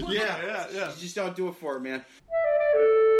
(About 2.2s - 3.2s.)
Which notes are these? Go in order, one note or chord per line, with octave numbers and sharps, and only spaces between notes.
E5
D5
D5
A4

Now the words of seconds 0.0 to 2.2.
Yeah, yeah, yeah. Just don't do it for her, man.